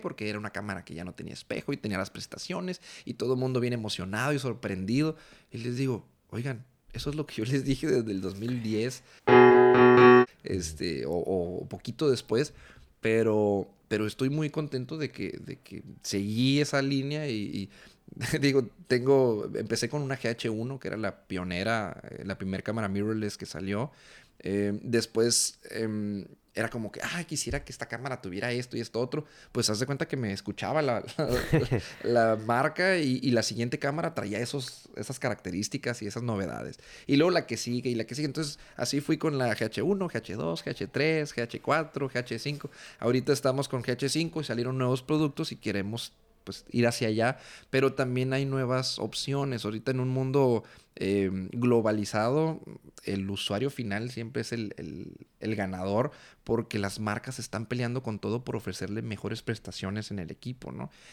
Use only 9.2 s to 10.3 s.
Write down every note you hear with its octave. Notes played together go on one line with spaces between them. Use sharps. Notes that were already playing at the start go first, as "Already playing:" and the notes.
B2 G#4
B2
B2
B2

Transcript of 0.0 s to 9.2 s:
Porque era una cámara que ya no tenía espejo y tenía las prestaciones y todo el mundo viene emocionado y sorprendido. Y les digo, oigan, eso es lo que yo les dije desde el 2010,